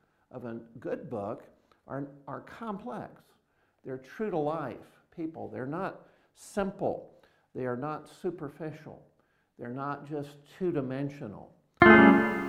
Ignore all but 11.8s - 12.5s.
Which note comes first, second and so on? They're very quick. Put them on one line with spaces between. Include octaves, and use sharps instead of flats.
F4 A3 G#4 C#4 G3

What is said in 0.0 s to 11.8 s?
of a good book are, are complex. They're true to life people. They're not simple. They are not superficial. They're not just two dimensional.